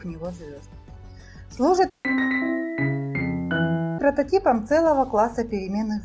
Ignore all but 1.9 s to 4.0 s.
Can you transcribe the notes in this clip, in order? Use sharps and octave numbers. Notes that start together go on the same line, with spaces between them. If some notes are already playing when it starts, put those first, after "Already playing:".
C4 B6
A#6
B6
E4
C#3 B6
F2 C7
E3 F#6